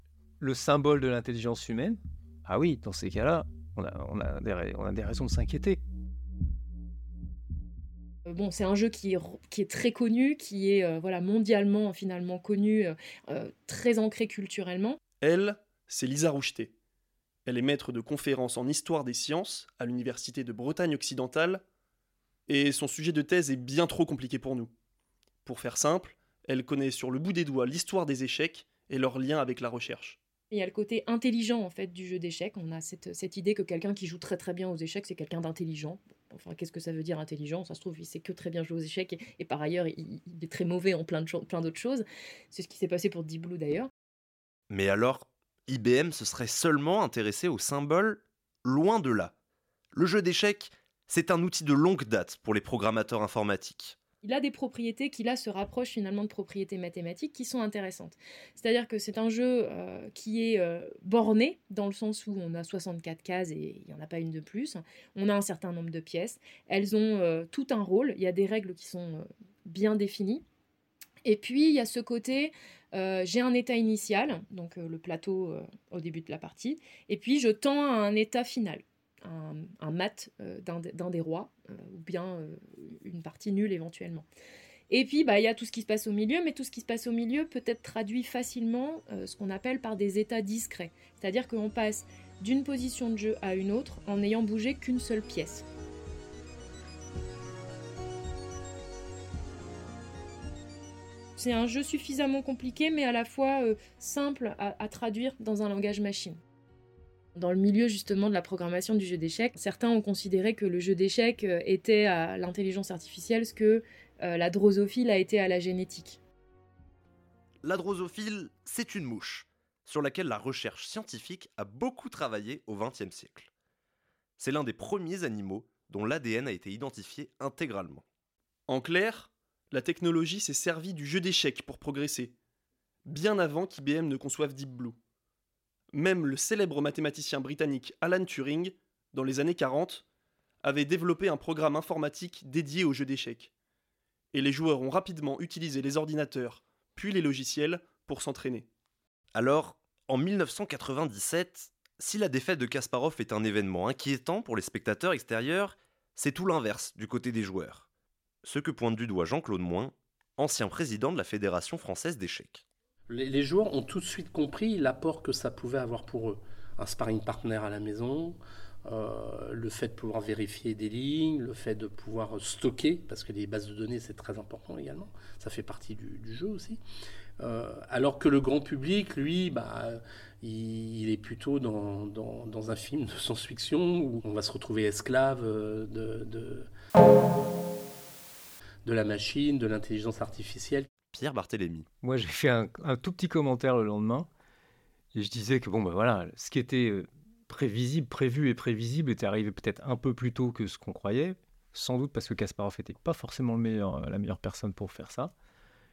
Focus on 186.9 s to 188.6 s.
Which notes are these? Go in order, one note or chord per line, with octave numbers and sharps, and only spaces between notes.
C#3 F3 G#3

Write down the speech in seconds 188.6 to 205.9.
de la machine, de l'intelligence artificielle. Pierre Barthélémy. Moi j'ai fait un, un, tout petit commentaire le lendemain et je disais que bon ben voilà, ce qui était prévisible, prévu et prévisible était arrivé peut-être un peu plus tôt que ce qu'on croyait, sans doute parce que Kasparov n'était pas forcément meilleur, la meilleure personne pour faire ça.